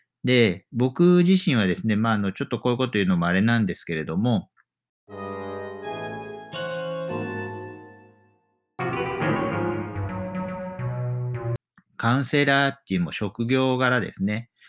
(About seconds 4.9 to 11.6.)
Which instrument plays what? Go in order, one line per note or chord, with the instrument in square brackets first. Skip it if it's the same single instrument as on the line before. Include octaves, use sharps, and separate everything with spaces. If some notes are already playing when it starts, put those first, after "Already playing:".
[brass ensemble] G2 G#3 D#5
A1 B2 A3 G#4 G#5
[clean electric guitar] E3 C#4 F#5 [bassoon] C5
[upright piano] G#2 A#3 F#4 [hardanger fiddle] A5
[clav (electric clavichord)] C3 F3 F#4
G4 B4
G4
A2 D#3 F3 C4 C#4
C#5
G#2 F3
[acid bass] G2
F#3
F#3
F#3
B2
A#2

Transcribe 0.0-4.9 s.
で、僕自身はですね、まあ、あの、ちょっとこういうこと言うのもあれなんですけれども、